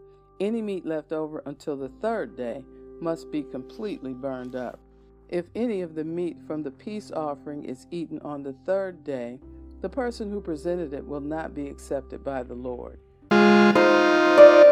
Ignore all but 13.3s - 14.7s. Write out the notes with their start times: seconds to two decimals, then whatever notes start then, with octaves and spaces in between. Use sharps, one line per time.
13.31 G#3 F4
13.75 D#4 F4 C5
14.38 D5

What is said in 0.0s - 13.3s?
Any meat left over until the third day must be completely burned up. If any of the meat from the peace offering is eaten on the third day, the person who presented it will not be accepted by the Lord.